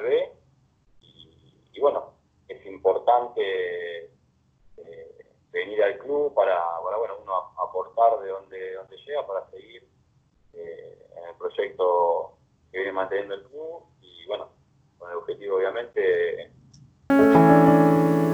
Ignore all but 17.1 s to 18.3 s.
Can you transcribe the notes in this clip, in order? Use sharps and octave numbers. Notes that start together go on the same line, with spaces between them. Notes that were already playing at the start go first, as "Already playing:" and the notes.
Already playing: C#4
A3
E3
D4
D4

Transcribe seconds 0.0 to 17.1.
B. Y, bueno, es importante eh, venir al club para, bueno, uno aportar de donde, donde llega para seguir eh, en el proyecto manteniendo el club y bueno, con el objetivo obviamente